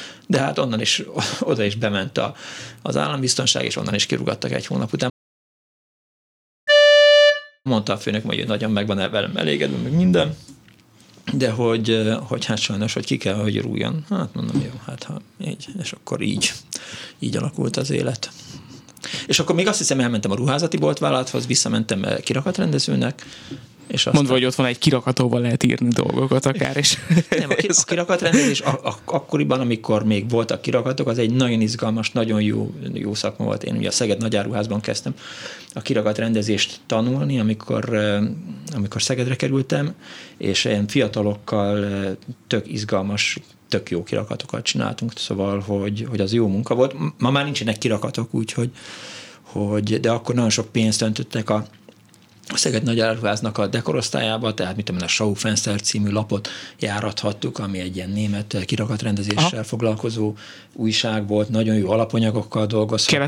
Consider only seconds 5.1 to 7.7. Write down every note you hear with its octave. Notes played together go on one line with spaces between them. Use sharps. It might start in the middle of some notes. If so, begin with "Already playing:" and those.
D5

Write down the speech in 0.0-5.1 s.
de hát onnan is, oda is bement a, az állambiztonság, és onnan is kirugattak egy hónap után.